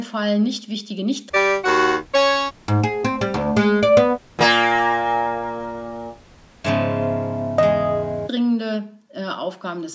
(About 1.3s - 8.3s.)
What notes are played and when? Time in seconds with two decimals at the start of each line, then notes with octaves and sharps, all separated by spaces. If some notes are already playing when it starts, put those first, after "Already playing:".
1.33 G3 G4 D5
1.63 D#2 F#4
2.13 C#4 C#5
2.68 G#2
2.84 G#4
3.05 C4
3.21 G3
3.34 D2
3.57 G#3
3.83 D5
3.97 B3
4.39 A#2 A#3
6.64 G#2 C#3 F3 B3 E5
7.58 E2 G#3 D#5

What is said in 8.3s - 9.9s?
dringende äh, Aufgaben, das